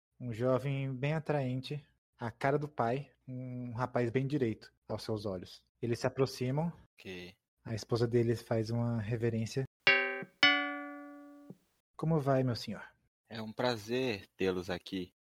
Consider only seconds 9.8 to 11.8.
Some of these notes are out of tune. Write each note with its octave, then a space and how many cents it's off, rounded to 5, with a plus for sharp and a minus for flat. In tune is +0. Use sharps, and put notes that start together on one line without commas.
C4 -45 G4 -5 C#5 +0
D4 -35 F#5 +0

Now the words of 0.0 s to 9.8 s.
um jovem bem atraente, a cara do pai, um rapaz bem direito aos seus olhos. Eles se aproximam. Que A esposa dele faz uma reverência.